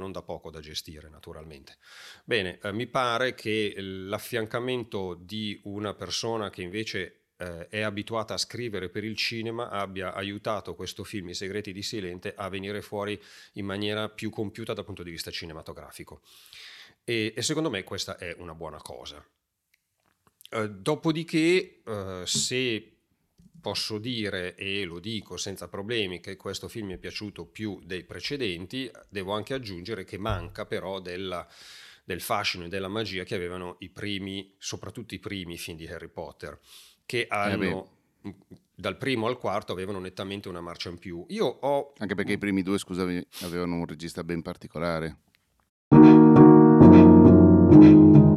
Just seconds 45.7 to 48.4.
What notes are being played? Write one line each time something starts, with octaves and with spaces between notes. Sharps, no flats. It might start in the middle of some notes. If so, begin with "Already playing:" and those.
D#3 A#3 D#4 F#4
D#3 A#3 D#4 F#4
F#2 F3 A#3 D#4
F#2 F3 A#3 D#4
F2 D#3 G#3 D#4
D#3 G#3 D#4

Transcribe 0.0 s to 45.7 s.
non da poco da gestire, naturalmente. Bene, eh, mi pare che l'affiancamento di una persona che invece eh, è abituata a scrivere per il cinema abbia aiutato questo film I segreti di Silente a venire fuori in maniera più compiuta dal punto di vista cinematografico. E, e secondo me questa è una buona cosa. Eh, dopodiché, eh, se posso dire, e lo dico senza problemi, che questo film mi è piaciuto più dei precedenti, devo anche aggiungere che manca però della, del fascino e della magia che avevano i primi, soprattutto i primi film di Harry Potter, che hanno... dal primo al quarto avevano nettamente una marcia in più. Io ho Anche perché i primi due, scusami, avevano un regista ben particolare.